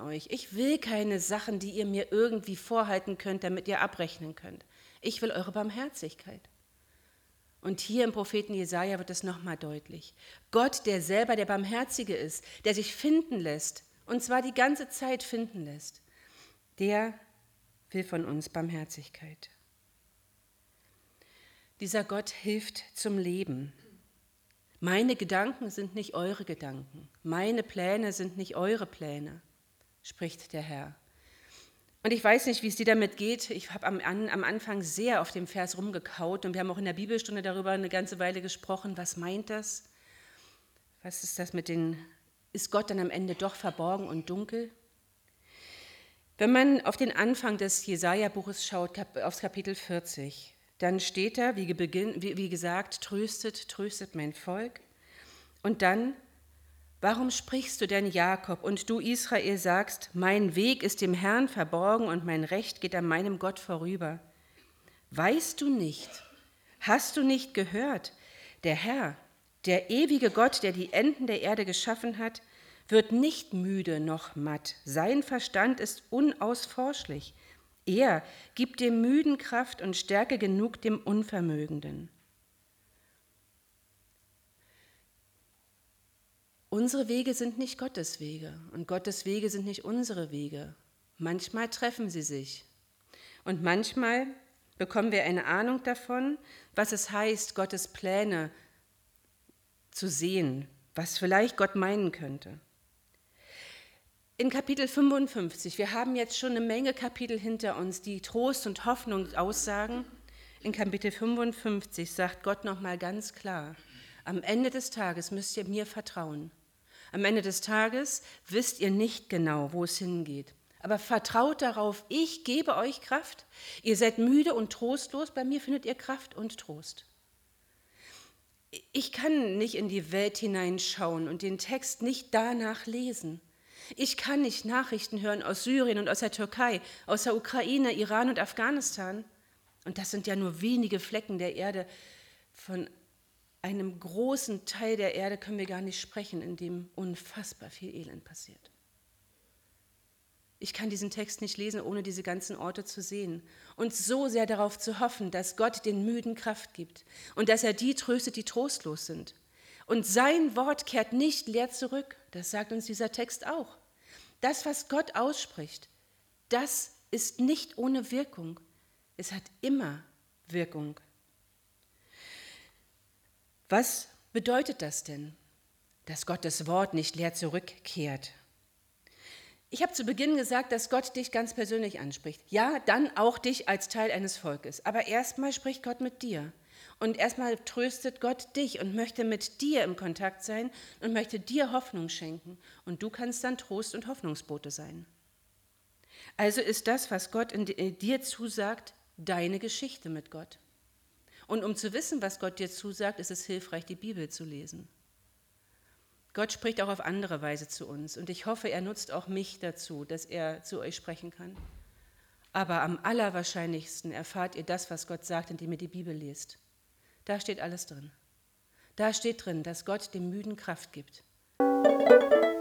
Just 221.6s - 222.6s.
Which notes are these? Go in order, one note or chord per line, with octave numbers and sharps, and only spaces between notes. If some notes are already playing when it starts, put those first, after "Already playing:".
Already playing: C#4 G4 B4
D5
C#5
C#5
E5
B4 D5
C#5
E4 A4 D5
E5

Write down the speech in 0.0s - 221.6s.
euch. Ich will keine Sachen, die ihr mir irgendwie vorhalten könnt, damit ihr abrechnen könnt. Ich will eure Barmherzigkeit. Und hier im Propheten Jesaja wird es nochmal deutlich. Gott, der selber der Barmherzige ist, der sich finden lässt, und zwar die ganze Zeit finden lässt, der will von uns Barmherzigkeit. Dieser Gott hilft zum Leben. Meine Gedanken sind nicht eure Gedanken, meine Pläne sind nicht eure Pläne, spricht der Herr. Und ich weiß nicht, wie es dir damit geht. Ich habe am, am, Anfang sehr auf dem Vers rumgekaut und wir haben auch in der Bibelstunde darüber eine ganze Weile gesprochen. Was meint das? Was ist das mit den, ist Gott dann am Ende doch verborgen und dunkel? Wenn man auf den Anfang des Jesaja-Buches schaut, aufs Kapitel 40, dann steht da, wie, wie gesagt, tröstet, tröstet mein Volk. Und dann, warum sprichst du denn Jakob und du Israel sagst, mein Weg ist dem Herrn verborgen und mein Recht geht an meinem Gott vorüber? Weißt du nicht, hast du nicht gehört, der Herr, der ewige Gott, der die Enden der Erde geschaffen hat, wird nicht müde noch matt. Sein Verstand ist unausforschlich. Er gibt dem Müden Kraft und Stärke genug dem Unvermögenden. Unsere Wege sind nicht Gottes Wege und Gottes Wege sind nicht unsere Wege. Manchmal treffen sie sich und manchmal bekommen wir eine Ahnung davon, was es heißt, Gottes Pläne zu sehen, was vielleicht Gott meinen könnte in Kapitel 55, wir haben jetzt schon eine Menge Kapitel hinter uns, die Trost und Hoffnung aussagen. In Kapitel 55 sagt Gott nochmal ganz klar, am Ende des Tages müsst ihr mir vertrauen. Am Ende des Tages wisst ihr nicht genau, wo es hingeht. Aber vertraut darauf, ich gebe euch Kraft. Ihr seid müde und trostlos, bei mir findet ihr Kraft und Trost. Ich kann nicht in die Welt hineinschauen und den Text nicht danach lesen. Ich kann nicht Nachrichten hören aus Syrien und aus der Türkei, aus der Ukraine, Iran und Afghanistan. Und das sind ja nur wenige Flecken der Erde. Von einem großen Teil der Erde können wir gar nicht sprechen, in dem unfassbar viel Elend passiert. Ich kann diesen Text nicht lesen, ohne diese ganzen Orte zu sehen und so sehr darauf zu hoffen, dass Gott den Müden Kraft gibt und dass er die tröstet, die trostlos sind. Und sein Wort kehrt nicht leer zurück, das sagt uns dieser Text auch. Das, was Gott ausspricht, das ist nicht ohne Wirkung. Es hat immer Wirkung. Was bedeutet das denn, dass Gottes Wort nicht leer zurückkehrt? Ich habe zu Beginn gesagt, dass Gott dich ganz persönlich anspricht. Ja, dann auch dich als Teil eines Volkes. Aber erstmal spricht Gott mit dir. Und erstmal tröstet Gott dich und möchte mit dir im Kontakt sein und möchte dir Hoffnung schenken. Und du kannst dann Trost und Hoffnungsbote sein. Also ist das, was Gott in dir zusagt, deine Geschichte mit Gott. Und um zu wissen, was Gott dir zusagt, ist es hilfreich, die Bibel zu lesen. Gott spricht auch auf andere Weise zu uns und ich hoffe, er nutzt auch mich dazu, dass er zu euch sprechen kann. Aber am allerwahrscheinlichsten erfahrt ihr das, was Gott sagt, indem ihr die Bibel lest. Da steht alles drin. Da steht drin, dass Gott dem Müden Kraft gibt